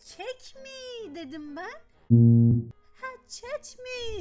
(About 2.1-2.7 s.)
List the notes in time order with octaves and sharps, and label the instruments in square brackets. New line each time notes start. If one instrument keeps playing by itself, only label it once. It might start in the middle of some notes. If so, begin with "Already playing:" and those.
Already playing: [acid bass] A#2